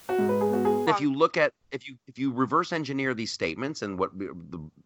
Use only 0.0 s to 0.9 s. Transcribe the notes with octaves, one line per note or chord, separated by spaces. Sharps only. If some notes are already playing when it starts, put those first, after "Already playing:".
F#4
G#2
B4
G#4
B3 F#4
G#4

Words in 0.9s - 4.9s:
if you look at if you if you reverse engineer these statements and what the